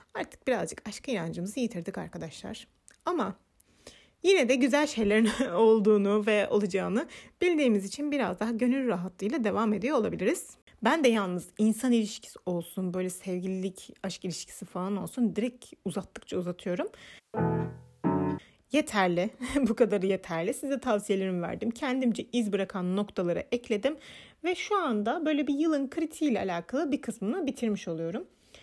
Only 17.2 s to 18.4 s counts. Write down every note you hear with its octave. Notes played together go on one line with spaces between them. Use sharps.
E2 B2 A3
F#2 D3 F#3